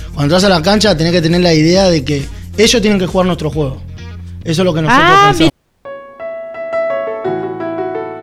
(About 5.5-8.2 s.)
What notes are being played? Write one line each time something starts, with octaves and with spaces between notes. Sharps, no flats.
C#5
E5
E5
E5
C#5
A4
A2 E3 F#4
F#4
E4
F#4
A4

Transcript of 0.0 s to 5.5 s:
cuando entras a la cancha tenés que tener la idea de que ellos tienen que jugar nuestro juego. Eso es lo que nosotros Ah, pensamos.